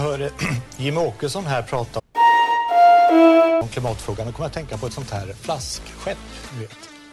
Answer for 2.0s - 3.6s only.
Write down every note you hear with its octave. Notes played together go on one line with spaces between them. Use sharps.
A#5
F5
E4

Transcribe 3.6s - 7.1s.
om klimatfrågan, då kommer jag att tänka på ett sånt här flaskskepp, du vet.